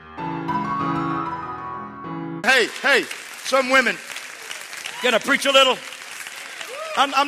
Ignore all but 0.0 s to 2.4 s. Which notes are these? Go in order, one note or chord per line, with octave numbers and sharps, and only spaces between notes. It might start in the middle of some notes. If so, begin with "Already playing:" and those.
Already playing: D#2
C#3 E3 A5
C#2 B5
C#6
C#3 E3 D#6
E6
E2 D#6
B5
B2 D#6
C#6
C#2
C#3 E3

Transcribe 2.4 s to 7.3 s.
Hey, hey, some women, can I preach a little? I'm, I'm,